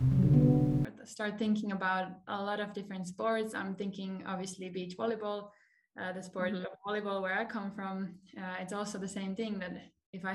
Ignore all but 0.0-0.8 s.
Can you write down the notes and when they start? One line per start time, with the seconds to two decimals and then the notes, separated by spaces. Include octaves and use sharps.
0.01 C3
0.12 F#3
0.23 D3
0.34 B3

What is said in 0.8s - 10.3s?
start thinking about a lot of different sports. I'm thinking obviously beach volleyball uh, the sport mm-hmm. of volleyball where I come from, uh, it's also the same thing that if I